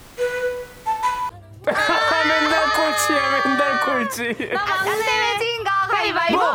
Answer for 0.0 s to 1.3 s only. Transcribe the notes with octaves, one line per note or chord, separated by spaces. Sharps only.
B4
A5
B5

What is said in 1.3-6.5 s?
맨날 꼴찌야, 맨날 꼴찌. 안 내면 진거 가위바위보!